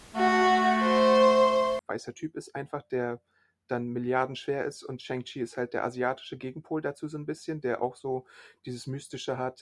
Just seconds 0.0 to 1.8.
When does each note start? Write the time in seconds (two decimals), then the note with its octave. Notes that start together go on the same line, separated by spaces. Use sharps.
0.15 A3 F#4
0.82 C5